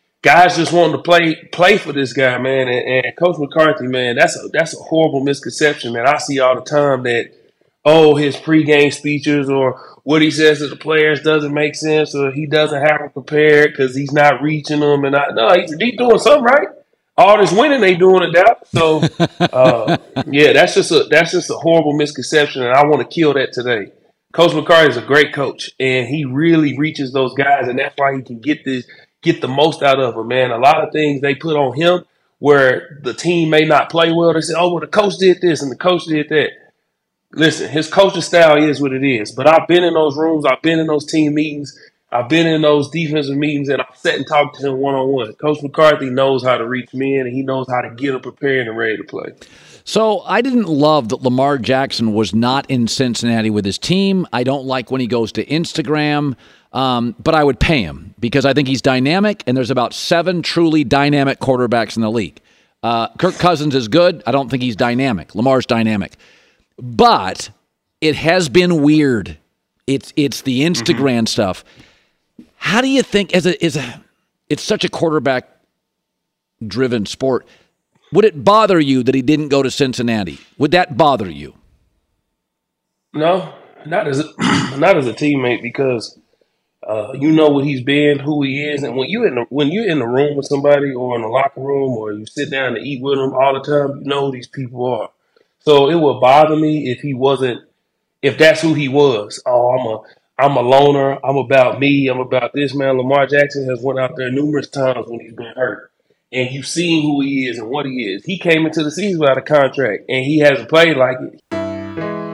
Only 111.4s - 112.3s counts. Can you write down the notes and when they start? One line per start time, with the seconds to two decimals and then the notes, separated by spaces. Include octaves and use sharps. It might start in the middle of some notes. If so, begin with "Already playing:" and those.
111.51 G2 E4
111.97 E3 G#3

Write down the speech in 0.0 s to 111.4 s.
guys just wanting to play play for this guy, man. And, and, Coach McCarthy, man, that's a that's a horrible misconception, man. I see all the time that oh, his pregame speeches or what he says to the players doesn't make sense, or he doesn't have them prepared because he's not reaching them. And I no, he's, he's doing something right. All this winning they doing it out. So uh, yeah, that's just a that's just a horrible misconception, and I want to kill that today. Coach McCarthy is a great coach, and he really reaches those guys, and that's why he can get this get the most out of him, man. A lot of things they put on him where the team may not play well. They say, oh, well, the coach did this and the coach did that. Listen, his coaching style is what it is. But I've been in those rooms, I've been in those team meetings, I've been in those defensive meetings, and I've sat and talked to him one on one. Coach McCarthy knows how to reach men, and he knows how to get them prepared and ready to play. So I didn't love that Lamar Jackson was not in Cincinnati with his team. I don't like when he goes to Instagram. Um, but I would pay him because I think he's dynamic, and there's about seven truly dynamic quarterbacks in the league. Uh, Kirk Cousins is good. I don't think he's dynamic. Lamar's dynamic, but it has been weird. It's it's the Instagram mm-hmm. stuff. How do you think as a is a it's such a quarterback driven sport? Would it bother you that he didn't go to Cincinnati? Would that bother you? No, not as a, not as a teammate because uh, you know what he's been, who he is, and when you in the, when you're in the room with somebody or in the locker room or you sit down to eat with them all the time, you know who these people are. So it would bother me if he wasn't, if that's who he was. Oh, I'm a I'm a loner. I'm about me. I'm about this man. Lamar Jackson has went out there numerous times when he's been hurt, and you've seen who he is and what he is. He came into the season without a contract, and he hasn't played like it.